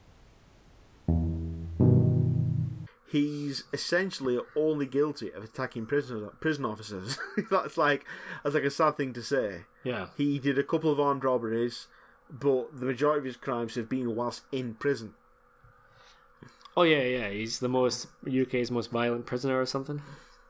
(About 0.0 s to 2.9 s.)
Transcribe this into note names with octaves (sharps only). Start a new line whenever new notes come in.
E2
G2 B2 D#3 E3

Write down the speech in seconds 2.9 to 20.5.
He's essentially only guilty of attacking prison prison officers. that's like that's like a sad thing to say. Yeah. He did a couple of armed robberies, but the majority of his crimes have been whilst in prison. Oh yeah, yeah. He's the most UK's most violent prisoner or something.